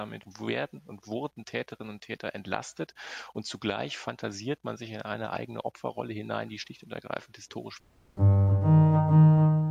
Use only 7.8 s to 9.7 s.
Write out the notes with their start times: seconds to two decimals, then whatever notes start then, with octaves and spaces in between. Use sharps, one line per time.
8.19 G2
8.63 D#3
9.09 D#3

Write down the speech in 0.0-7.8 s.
Damit werden und wurden Täterinnen und Täter entlastet. Und zugleich fantasiert man sich in eine eigene Opferrolle hinein, die schlicht und ergreifend historisch